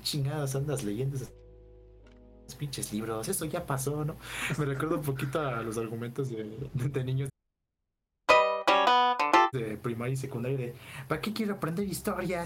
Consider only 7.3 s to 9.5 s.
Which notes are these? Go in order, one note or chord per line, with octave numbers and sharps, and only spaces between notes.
G3 B4 D#5
F#3 G3 C#4
B3
D3
F4 G4 A4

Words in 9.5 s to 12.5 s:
de primaria y secundaria de ¿para qué quiero aprender historia?